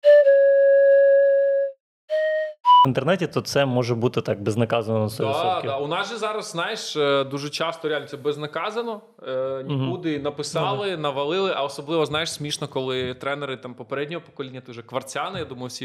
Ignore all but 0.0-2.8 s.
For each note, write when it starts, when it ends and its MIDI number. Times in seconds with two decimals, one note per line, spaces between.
0.04 0.23 74
0.24 1.64 73
2.10 2.44 75
2.65 2.83 83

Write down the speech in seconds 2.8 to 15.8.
інтернеті, то це може бути так безнаказано на 100%. Да, да. У нас же зараз, знаєш, е, дуже часто реально це безнаказано. Е, нікуди написали, навалили. А особливо, знаєш, смішно, коли тренери там попереднього покоління, ти вже кварцяни, я думаю, всі